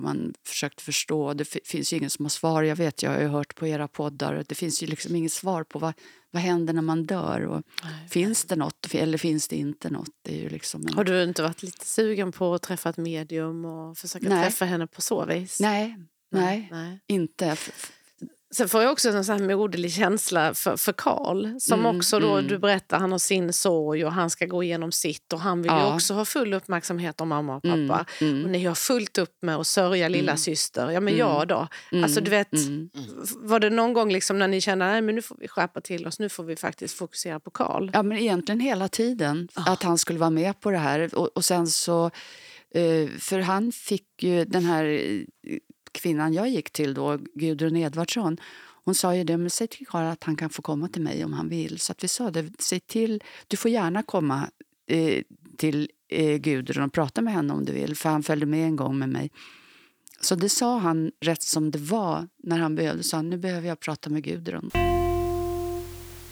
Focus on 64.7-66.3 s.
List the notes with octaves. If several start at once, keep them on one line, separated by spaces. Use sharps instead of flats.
F1 F4